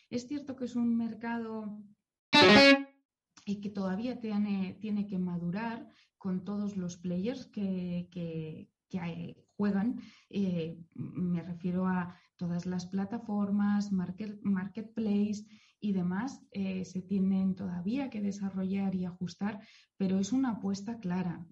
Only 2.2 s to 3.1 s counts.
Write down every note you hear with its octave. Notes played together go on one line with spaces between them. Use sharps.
D4
F#3
G#3
C#4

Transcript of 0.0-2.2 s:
Es cierto que es un mercado